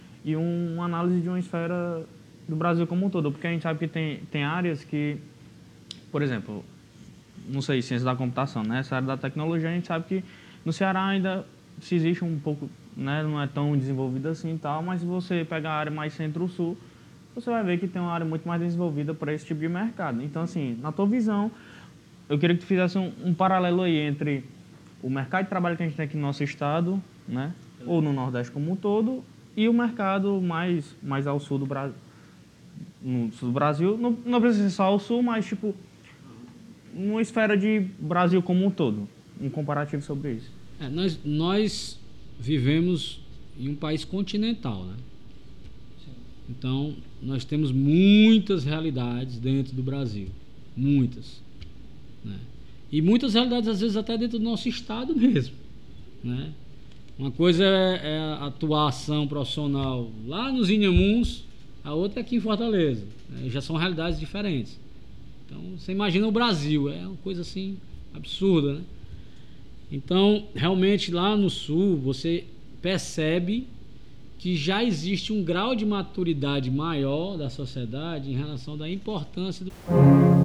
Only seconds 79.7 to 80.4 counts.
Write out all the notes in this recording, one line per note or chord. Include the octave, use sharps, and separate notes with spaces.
F2 C#3 F3